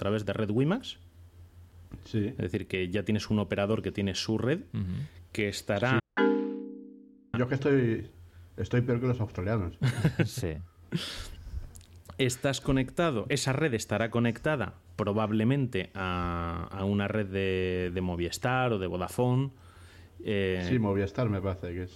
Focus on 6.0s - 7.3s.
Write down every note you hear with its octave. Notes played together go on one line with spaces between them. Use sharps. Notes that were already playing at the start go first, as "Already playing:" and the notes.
G#3 C4 D4 G4 A#4